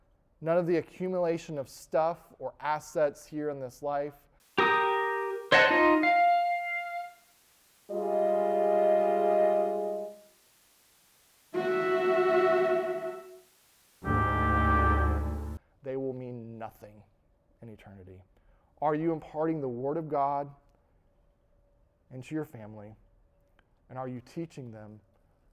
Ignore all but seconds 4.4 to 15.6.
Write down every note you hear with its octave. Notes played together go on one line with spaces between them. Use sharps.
G4 A#4 D#6
C5 C#5 D#5 F#5 A5
D#4 F4 D#5
F5
G3 G#3 F4 G#4 D#5
F#4 E5
D2 G#2 D3 G4